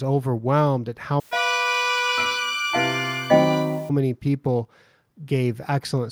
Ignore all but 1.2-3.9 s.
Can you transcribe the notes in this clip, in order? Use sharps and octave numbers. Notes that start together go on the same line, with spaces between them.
B4 F5 D6 F#6 G6
E6 D7
C3 E4 F4 B4 F5 A5
D#3 F#3 C4 D#5 G5 B5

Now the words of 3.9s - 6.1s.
many people gave excellent